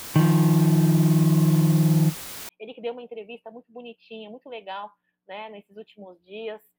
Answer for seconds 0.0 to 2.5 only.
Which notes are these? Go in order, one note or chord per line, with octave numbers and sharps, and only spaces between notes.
D#3 F3